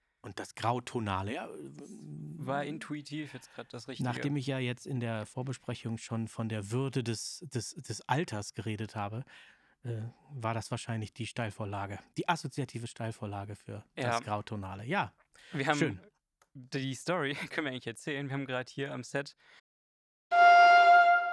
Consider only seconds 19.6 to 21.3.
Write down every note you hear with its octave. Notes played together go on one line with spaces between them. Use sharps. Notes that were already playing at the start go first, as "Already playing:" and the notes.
F5